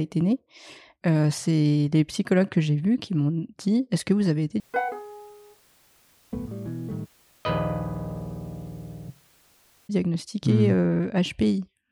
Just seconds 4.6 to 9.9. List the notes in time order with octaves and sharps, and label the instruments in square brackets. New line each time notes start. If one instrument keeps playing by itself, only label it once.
[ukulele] B4 F#5 G5
G#4
[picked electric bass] D1 B1 A3 B3
A2 G3
B2 E3
A2 D#3 G3 A3
[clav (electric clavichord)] A#1 D#2 B4 D#5